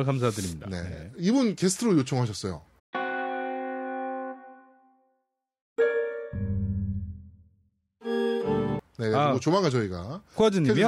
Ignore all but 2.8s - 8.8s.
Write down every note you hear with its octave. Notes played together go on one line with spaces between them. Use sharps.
C4 F#4
A#4 C#5 D5
E1 G2
A#3 G4 G#6
D2 A#2 D3 G3 A4